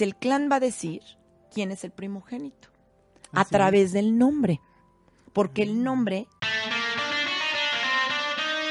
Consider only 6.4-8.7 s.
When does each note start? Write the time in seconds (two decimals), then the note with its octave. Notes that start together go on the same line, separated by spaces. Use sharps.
6.43 A3
6.72 A#3
6.99 D4
7.12 D4
7.27 F#4
7.40 D#4
7.54 D4
7.72 A#3
7.83 C4
8.10 D4
8.38 D#4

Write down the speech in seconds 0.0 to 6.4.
el clan va a decir quién es el primogénito a través del nombre, porque el nombre